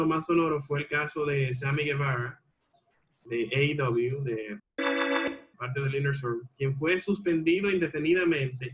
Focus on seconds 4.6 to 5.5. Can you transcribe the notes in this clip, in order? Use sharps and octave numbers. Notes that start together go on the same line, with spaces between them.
C#4 E4 B4 C#5 A5 D6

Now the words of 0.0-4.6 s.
los más sonoros fue el caso de Sammy Guevara, de AEW, de